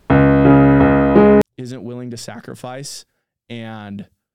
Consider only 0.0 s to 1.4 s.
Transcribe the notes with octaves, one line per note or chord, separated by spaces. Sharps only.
C#2
C#3
C#2
G#3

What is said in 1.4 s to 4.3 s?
isn't willing to sacrifice. And